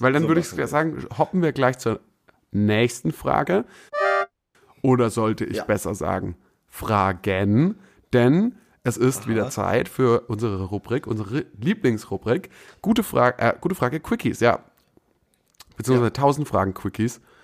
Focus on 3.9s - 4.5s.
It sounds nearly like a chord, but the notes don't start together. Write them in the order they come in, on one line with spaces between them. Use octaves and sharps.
D5 D#5 G4 F5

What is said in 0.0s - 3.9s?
Weil dann so würde ich sagen, hoppen wir gleich zur nächsten Frage.